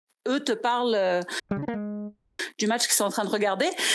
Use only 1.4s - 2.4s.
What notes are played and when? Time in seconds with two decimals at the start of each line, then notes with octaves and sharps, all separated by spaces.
1.51 G3
1.57 C#3
1.62 D4
1.68 A#3
1.74 G#3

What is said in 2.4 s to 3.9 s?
du match qu'ils sont en train de regarder.